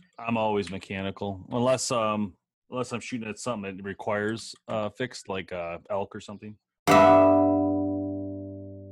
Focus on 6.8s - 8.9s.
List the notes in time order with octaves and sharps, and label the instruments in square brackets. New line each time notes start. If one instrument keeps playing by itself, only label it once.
[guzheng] G2 B3 E5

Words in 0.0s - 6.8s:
I'm always mechanical, unless um unless I'm shooting at something that requires uh fixed, like uh elk or something.